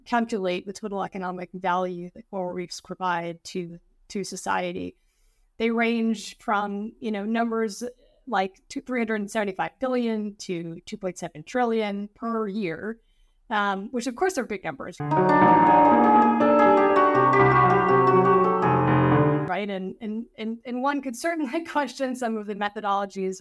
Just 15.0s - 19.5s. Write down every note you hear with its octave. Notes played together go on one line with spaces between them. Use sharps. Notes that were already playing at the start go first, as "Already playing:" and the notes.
Already playing: D3 G#4
D#4
F#3
D4
A1
D#4
D4 G#4
G#4
A#3
G#4
A#3
G#4
D4 A4
G#4
G3
G4
D4
F#4
C3 G4
G4
C2
F#4
F#3
G4
C3 F#4
F#4
F#3
G4
F#3
A4
F1 G#4
F1
D3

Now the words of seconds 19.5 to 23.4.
right? And, and, and, and one could certainly question some of the methodologies